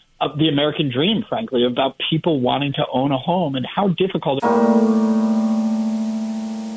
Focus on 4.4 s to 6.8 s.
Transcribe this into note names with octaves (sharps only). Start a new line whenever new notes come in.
A2 G3 A3 A#3